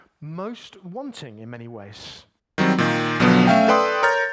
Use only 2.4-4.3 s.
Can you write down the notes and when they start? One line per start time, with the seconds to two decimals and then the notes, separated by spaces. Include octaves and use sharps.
2.58 D#3 F#3 G3 C4
2.78 A#2 D#3
3.20 B1 B2 D3 F3 F#3 B3
3.47 A3 C#4 E5 F5 G5
3.68 A4 B4 D5 G5 C6 D#6
4.03 A#4 C#5 A#5 F6 G6 A6